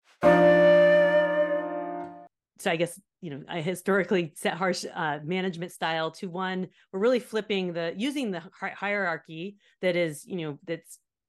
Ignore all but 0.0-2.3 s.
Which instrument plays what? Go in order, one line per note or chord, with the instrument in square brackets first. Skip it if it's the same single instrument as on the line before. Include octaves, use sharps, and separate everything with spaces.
[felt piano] F3 D4 D#4 [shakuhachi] D5